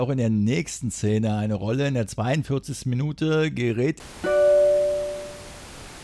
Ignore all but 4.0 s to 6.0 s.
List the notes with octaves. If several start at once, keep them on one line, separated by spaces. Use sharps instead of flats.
F#4 D5